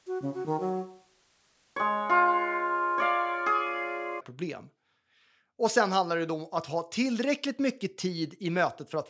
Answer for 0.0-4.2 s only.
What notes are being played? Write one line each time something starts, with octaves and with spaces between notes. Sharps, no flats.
F#4
C#3
F#4
D#3
F#3
G#3 C#5
F4
C#5 D5 F5
G#4